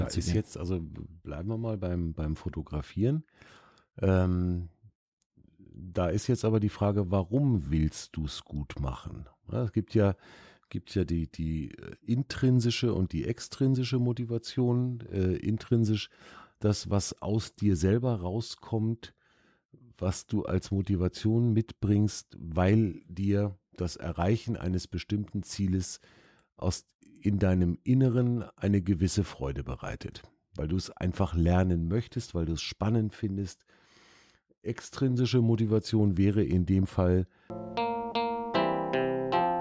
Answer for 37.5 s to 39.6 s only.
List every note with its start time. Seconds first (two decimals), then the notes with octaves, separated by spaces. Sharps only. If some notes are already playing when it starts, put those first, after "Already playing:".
Already playing: A2 F3
37.77 A#3
38.15 A#3
38.54 E3 G3 C4
38.93 C3
39.32 F3 C4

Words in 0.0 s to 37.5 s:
Da zu ist gehen. jetzt, also bleiben wir mal beim, beim Fotografieren. Ähm, da ist jetzt aber die Frage, warum willst du es gut machen? Ja, es gibt ja gibt ja die, die äh, intrinsische und die extrinsische Motivation. Äh, intrinsisch das, was aus dir selber rauskommt, was du als Motivation mitbringst, weil dir das Erreichen eines bestimmten Zieles aus, in deinem Inneren eine gewisse Freude bereitet, weil du es einfach lernen möchtest, weil du es spannend findest. Extrinsische Motivation wäre in dem Fall,